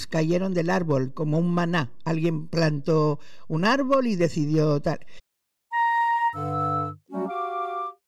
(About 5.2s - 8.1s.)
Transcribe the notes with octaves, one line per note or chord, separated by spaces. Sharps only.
A#5
G2 D3 E6
F#3 G3 A3 C#4 F#4
F#4 G4 F5 D6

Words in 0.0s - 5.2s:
cayeron del árbol como un maná. Alguien plantó un árbol y decidió tal.